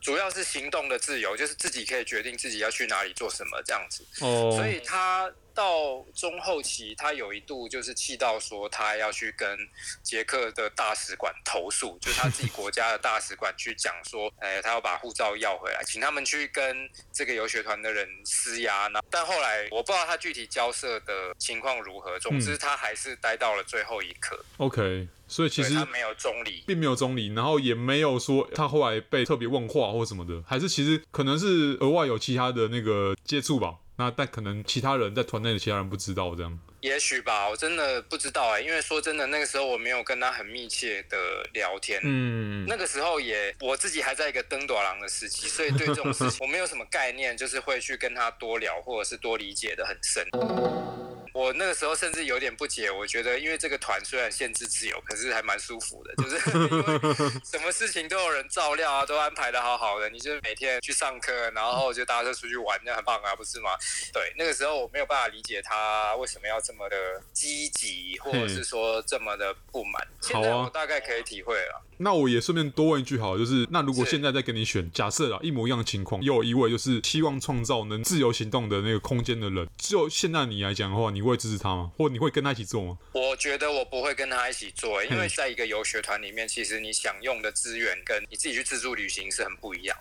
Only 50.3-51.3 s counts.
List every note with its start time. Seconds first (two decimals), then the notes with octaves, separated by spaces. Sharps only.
50.34 B2
50.41 A3
50.49 F#3
50.57 B2
50.65 D#3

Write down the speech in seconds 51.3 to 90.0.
我那个时候甚至有点不解，我觉得因为这个团虽然限制自由，可是还蛮舒服的， 就是因为什么事情都有人照料啊，都安排的好好的，你就是每天去上课，然后就搭车出去玩，那很棒啊，不是吗？对，那个时候我没有办法理解他为什么要这么的积急，或者是说这么的不满，现在我大概可以体会了。那我也顺便多问一句，好了，就是那如果现在再跟你选，假设啊一模一样的情况，又有一位就是希望创造能自由行动的那个空间的人，就现在你来讲的话，你会支持他吗？或你会跟他一起做吗？我觉得我不会跟他一起做，因为在一个游学团里面，其实你享用的资源跟你自己去自助旅行是很不一样。